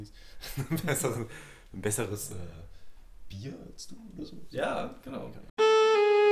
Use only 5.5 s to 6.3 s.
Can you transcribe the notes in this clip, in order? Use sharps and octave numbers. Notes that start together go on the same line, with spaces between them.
A4
G#4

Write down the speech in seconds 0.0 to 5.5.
ein besseres, ein besseres äh, Bier als du oder so? Ja, genau.